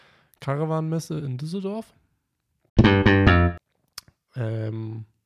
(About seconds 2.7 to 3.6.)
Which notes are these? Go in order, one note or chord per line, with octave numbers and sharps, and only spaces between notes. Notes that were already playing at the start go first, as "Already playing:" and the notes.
A2
G2
G2
F2